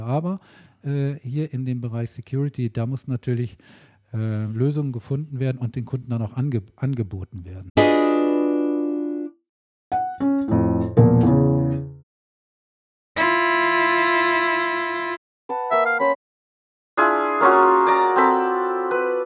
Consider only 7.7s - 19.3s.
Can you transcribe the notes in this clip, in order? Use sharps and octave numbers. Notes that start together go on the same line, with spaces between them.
D4 F4 F#4 G#4 B4 D#5
F#5
C#4
F2 A2
E1 A#2 F3 A#4
E2 C#3
E4 F4
B4 F#5 A5
A#3 E5 F#5
F5
C#4 C5 F5 B5
D4 E4 F4 G#4
A#3 C#4 F4 F#4
D5 A#5
C4 A4 B5
B4